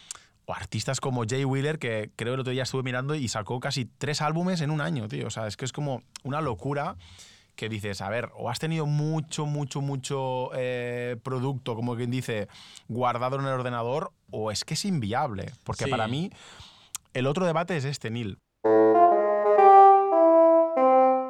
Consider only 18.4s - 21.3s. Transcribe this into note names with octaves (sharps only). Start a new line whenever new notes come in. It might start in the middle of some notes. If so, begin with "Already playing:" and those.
A2
F4
G#3
G#3
G4
E4
C4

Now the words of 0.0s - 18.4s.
O artistas como Jay Wheeler, que creo que el otro día estuve mirando y sacó casi tres álbumes en un año, tío. O sea, es que es como una locura que dices, a ver, o has tenido mucho, mucho, mucho eh, producto, como quien dice, guardado en el ordenador, o es que es inviable. Porque para mí, el otro debate es este, Neil.